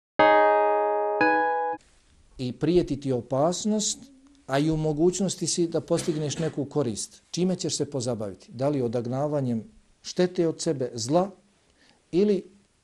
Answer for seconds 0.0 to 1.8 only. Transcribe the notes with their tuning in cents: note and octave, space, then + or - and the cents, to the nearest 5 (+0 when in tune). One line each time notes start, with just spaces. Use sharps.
D#4 +0 G#4 +0 C#5 +0
D#4 +0 B4 +0 G#5 +0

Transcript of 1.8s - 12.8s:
i prijetiti opasnost, a i u mogućnosti si da postigneš neku korist. Čime ćeš se pozabaviti? Da li odagnavanjem štete od sebe zla ili